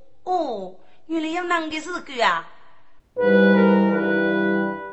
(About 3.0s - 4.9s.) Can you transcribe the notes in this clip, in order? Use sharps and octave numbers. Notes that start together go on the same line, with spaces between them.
G#2 E3 G3 B4
A#4
G2 E3 G3 B4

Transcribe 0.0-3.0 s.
哦，原来有那个是个啊，